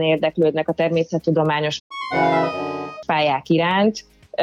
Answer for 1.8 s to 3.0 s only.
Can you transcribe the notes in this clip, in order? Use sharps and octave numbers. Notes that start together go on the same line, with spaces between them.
C#6
C6
F#2 C#3 E3 F#5
F5
E5
D#5
F#2 D3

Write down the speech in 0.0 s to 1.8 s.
érdeklődnek a természettudományos